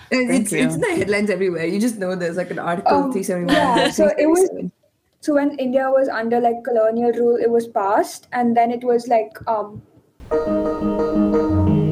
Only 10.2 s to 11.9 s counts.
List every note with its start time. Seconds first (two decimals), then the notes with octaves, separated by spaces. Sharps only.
10.31 D#4 A#4 D#5
10.47 G#3
10.65 D#4 A#4 D#5
10.81 G#3
10.99 D#4 A#4 D#5
11.15 G#3
11.32 D#4 A#4 D#5
11.49 F#2
11.67 D#3 G#3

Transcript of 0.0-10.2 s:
It's, it's in the headlines everywhere. You just know there's like an article Um, 371. yeah, so it was- 377. so when india was under like colonial rule it was passed and then it was like um